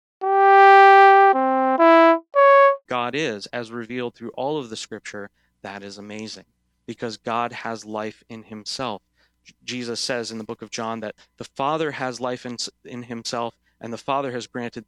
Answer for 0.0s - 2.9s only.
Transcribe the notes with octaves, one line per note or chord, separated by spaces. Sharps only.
G4
C4
E4
C#5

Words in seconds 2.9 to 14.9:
God is, as revealed through all of the scripture, that is amazing because God has life in himself. Jesus says in the book of John that the Father has life in, in himself, and the Father has granted